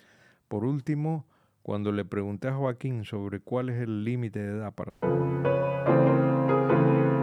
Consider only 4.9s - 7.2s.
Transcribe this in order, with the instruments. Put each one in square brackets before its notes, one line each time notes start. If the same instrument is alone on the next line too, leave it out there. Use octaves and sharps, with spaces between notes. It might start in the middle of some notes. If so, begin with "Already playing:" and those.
[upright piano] F2 C#3 F3 A4 B4
B4 C#5
C#3 E3 A3 C4 C5 D5
A#4 C5
G#4 A#4
C#3 E3 A3 C4 A4 B4